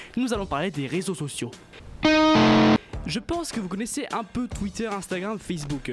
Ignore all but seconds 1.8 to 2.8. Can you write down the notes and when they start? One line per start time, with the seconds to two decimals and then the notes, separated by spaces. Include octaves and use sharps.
2.05 D#4
2.35 A3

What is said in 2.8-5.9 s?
Je pense que vous connaissez un peu Twitter, Instagram, Facebook.